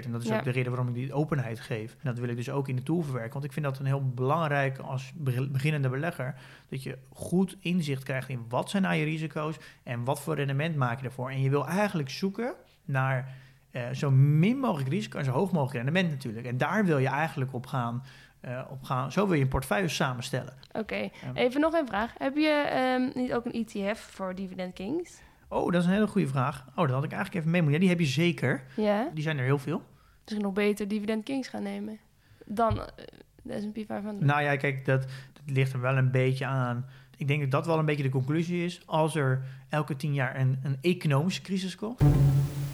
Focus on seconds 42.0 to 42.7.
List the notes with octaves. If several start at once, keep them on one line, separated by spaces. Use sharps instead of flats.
D3
F2
C#3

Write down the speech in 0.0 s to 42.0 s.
En dat is Ja. ook de reden waarom ik die openheid geef. En dat wil ik dus ook in de tool verwerken. Want ik vind dat een heel belangrijk als be- beginnende belegger. Dat je goed inzicht krijgt in wat zijn nou je risico's en wat voor rendement maak je ervoor. En je wil eigenlijk zoeken naar eh, zo min mogelijk risico en zo hoog mogelijk rendement natuurlijk. En daar wil je eigenlijk op gaan. eh, op gaan. Zo wil je een portefeuille samenstellen. Oké, even nog een vraag. Heb je ehm, niet ook een ETF voor Dividend Kings? Oh, dat is een hele goede vraag. Oh, dat had ik eigenlijk even mee moeten. Ja, die heb je zeker. Ja, Die zijn er heel veel. misschien nog beter Dividend Kings gaan nemen dan eh, de S&P 500. Nou ja, kijk, dat, dat ligt er wel een beetje aan. Ik denk dat dat wel een beetje de conclusie is. Als er elke tien jaar een, een economische crisis komt.